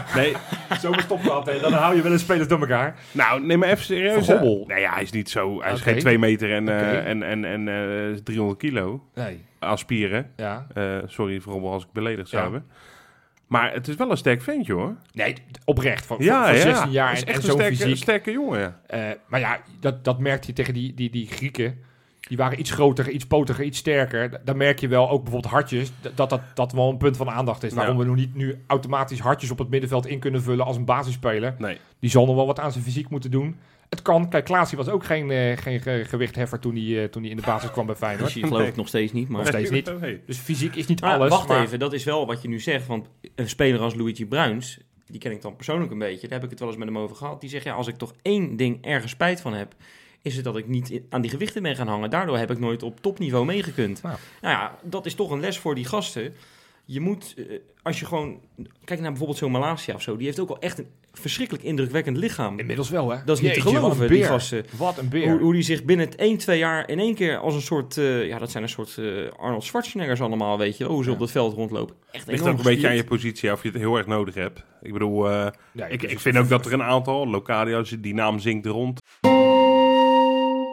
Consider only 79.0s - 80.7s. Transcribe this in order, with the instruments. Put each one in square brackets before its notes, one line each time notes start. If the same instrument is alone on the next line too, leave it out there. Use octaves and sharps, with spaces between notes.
[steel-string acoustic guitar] C4 [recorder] A#5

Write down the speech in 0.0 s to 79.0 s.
Nee, Zo stopt dat, hè. Dan hou je wel eens spelers door elkaar. nou, neem maar even serieus. Nee, ja, hij is niet zo... Hij is geen 2 meter en, eh, Oké. en, en, en eh, 300 kilo Nee. aan spieren. Ja. Eh, sorry, Van Gobbel, als ik beledigd zou Ja. hebben. Maar het is wel een sterk ventje hoor. Nee, oprecht. Van, Ja, van ja. 16 jaar Het is en, en echt een zo'n sterke, fysiek. sterke jongen. ja. Eh, maar ja, dat, dat merkte je tegen die, die, die Grieken. Die waren iets groter, iets potiger, iets sterker. Da- Dan merk je wel, ook bijvoorbeeld hartjes, dat dat, dat wel een punt van aandacht is. Waarom Ja. we nog niet nu automatisch hartjes op het middenveld in kunnen vullen als een basisspeler. Nee. Die zal nog wel wat aan zijn fysiek moeten doen. Het kan. Kijk, Klaasie was ook geen, eh, geen ge- gewichtheffer toen hij, eh, toen hij in de basis kwam bij Feyenoord. Je geloof ik nog steeds niet. Maar... Nog steeds niet. Dus fysiek is niet Maar alles. wacht maar- even, dat is wel wat je nu zegt. Want een speler als Luigi Bruins, die ken ik dan persoonlijk een beetje. Daar heb ik het wel eens met hem over gehad. Die zegt, ja, als ik toch één ding ergens spijt van heb... is het dat ik niet aan die gewichten ben gaan hangen. Daardoor heb ik nooit op topniveau meegekund. Nou. Nou ja, dat is toch een les voor die gasten. Je moet, eh, als je gewoon... Kijk naar bijvoorbeeld zo'n Malasia of zo. Die heeft ook al echt een verschrikkelijk indrukwekkend lichaam. Inmiddels wel, hè? Dat is niet te geloven, die gasten. Wat een beer. Hoe, hoe die zich binnen het 1, 2 jaar in één keer als een soort... eh, ja, dat zijn een soort eh, Arnold Schwarzeneggers allemaal, weet je. Hoe ze Ja. op dat veld rondlopen. Echt Ligt ook een beetje aan je positie of je het heel erg nodig hebt. Ik bedoel, eh, Ja, ik, ik vind ook dat er een aantal, Locadio's, die naam zingt er rond.